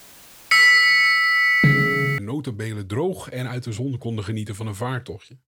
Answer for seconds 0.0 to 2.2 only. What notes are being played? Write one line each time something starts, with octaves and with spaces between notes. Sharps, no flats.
E6 B6 C#7
C#3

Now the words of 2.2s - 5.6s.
notabelen droog en uit de zon konden genieten van een vaartochtje.